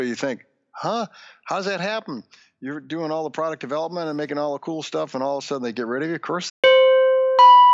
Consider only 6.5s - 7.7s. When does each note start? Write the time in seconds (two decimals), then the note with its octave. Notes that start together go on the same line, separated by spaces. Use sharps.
6.64 C5
7.39 B5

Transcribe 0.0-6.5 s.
you think huh? How's that happen? You're doing all the product development and making all the cool stuff and all of a sudden they get rid of you? Of course